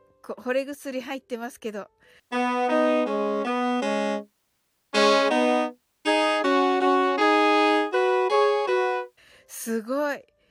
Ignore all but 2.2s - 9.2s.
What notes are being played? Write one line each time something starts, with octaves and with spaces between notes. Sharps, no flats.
B3
B3 D#4
G#3 C#4
B3
G#3 C#4
G#3 C#4
B3 D#4
D#4 G#4
C#4 F#4
C#4 F#4
D#4 G#4
F#4 B4
G#4 C#5
F#4 B4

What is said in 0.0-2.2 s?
惚れ薬入ってますけど、